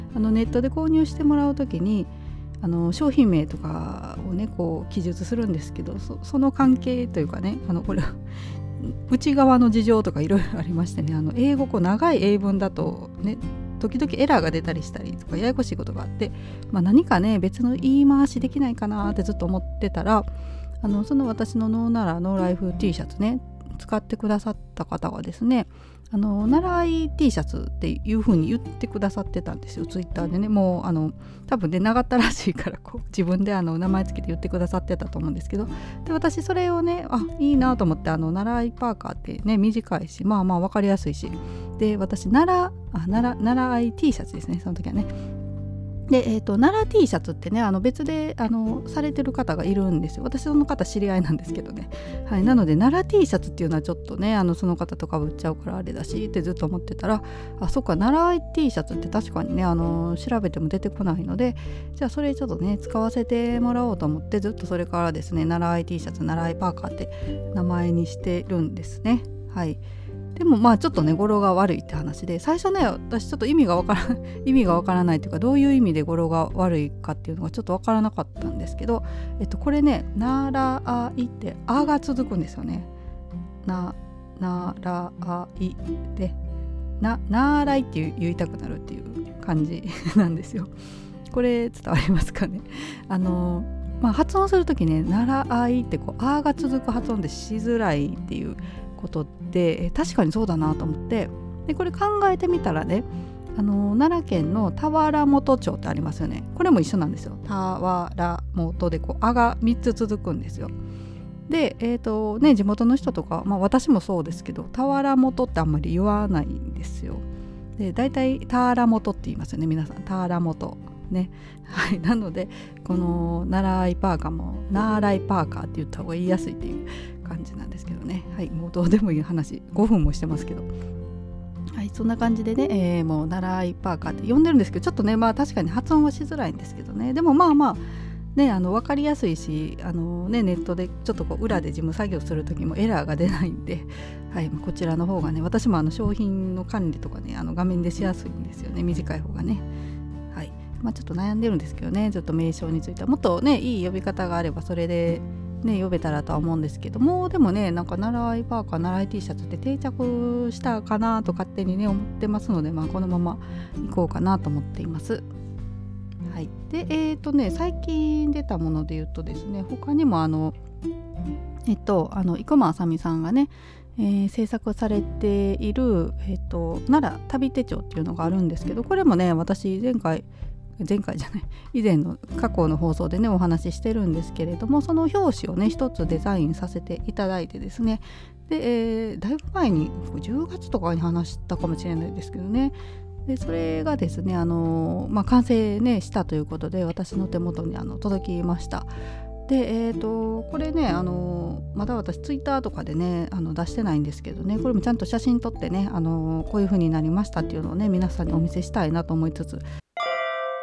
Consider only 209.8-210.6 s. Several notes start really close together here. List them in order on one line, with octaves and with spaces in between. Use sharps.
F5 D6 E5 C5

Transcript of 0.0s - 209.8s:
あのネットで購入してもらう時にあの商品名とかをねこう記述するんですけどその関係というかねあのこれ内側の事情とかいろいろありましてねあの英語こう長い英文だとね時々エラーが出たりしたりとかややこしいことがあって、まあ、何かね別の言い回しできないかなってずっと思ってたら あのその私のノーナラノーライフ T シャツね 使ってくださった方はですね あの習い T シャツっていうふうに言ってくださってたんですよ。ツイッターでね。もうあの多分ね長ったらしいからこう 自分であの名前つけて言ってくださってたと思うんですけど。で私それをねあいいなと思ってあの習いパーカーってね短いしまあまあ分かりやすいし。で私奈良あ奈良習い T シャツですねその時はね。で、えーと、奈良 T シャツってねあの別であのされてる方がいるんですよ。私その方知り合いなんですけどね、はい、なので奈良 T シャツっていうのはちょっとねあのその方とかぶっちゃうからあれだしってずっと思ってたら あそっか奈良 T シャツって確かにねあの調べても出てこないので じゃあそれちょっとね使わせてもらおうと思ってずっとそれからですね奈良 T シャツ奈良パーカーって 名前にしてるんですね。はい。でもまあちょっとね語呂が悪いって話で最初ね私ちょっと意味がわから意味がわからないというかどういう意味で語呂が悪いかっていうのがちょっとわからなかったんですけど、えっと、これね「ならあい」って「あ」が続くんですよね。なならあいでなならいって言いたくなるっていう感じなんですよ。これ伝わりますかねあのまあ、発音する時ね「ならあい」ってこう「あ」が続く発音でしづらいっていうことって確かにそうだなと思ってでこれ考えてみたらねあの奈良県の田原本町ってありますよね。これも一緒なんですよ。田原本でこう「あ」が3つ続くんですよ。でえっ、ー、とね地元の人とか、まあ、私もそうですけど田原本ってあんまり言わないんですよ。で大体ターラ元って言いますよね皆さん。ターラ元。ね。はい。なのでこのナライパーカーもナーライパーカーって言った方が言いやすいっていう感じなんですけどね。はいもうどうでもいい話。5分もしてますけど。はいそんな感じでね、えー、もうナライパーカーって呼んでるんですけどちょっとねまあ確かに発音はしづらいんですけどね。でもまあまあね、あの分かりやすいしあの、ね、ネットでちょっとこう裏で事務作業する時もエラーが出ないんで、はい、こちらの方がね私もあの商品の管理とかねあの画面でしやすいんですよね。短い方がね。はい。まあ、ちょっと悩んでるんですけどね。ちょっと名称についてはもっとねいい呼び方があればそれで、ね、呼べたらとは思うんですけどもでもねなんか習いパーカー習い T シャツって定着したかなと勝手にね思ってますので、まあ、このまま 行こうかなと思っています。はい、でえっ、ー、とね最近出たもので言うとですね他にもあのえっとあの生駒あさみさんがね、えー、制作されている、えっと、奈良旅手帳っていうのがあるんですけどこれもね私前回前回じゃない。以前の過去の放送でねお話ししてるんですけれどもその表紙をね一つデザインさせていただいてですね。で、えー、だいぶ前に10月とかに話したかもしれないですけどね。でそれがですねあの、まあ、完成、ね、したということで私の手元にあの届きました。でえーと、これねあのまだ私ツイッターとかでねあの出してないんですけどねこれもちゃんと写真撮ってねあのこういう風になりましたっていうのをね皆さんにお見せしたいなと思いつつ